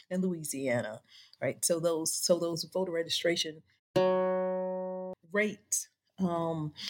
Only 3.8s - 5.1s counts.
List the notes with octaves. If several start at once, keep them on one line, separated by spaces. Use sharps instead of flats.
F#3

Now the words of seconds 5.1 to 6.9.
rates um,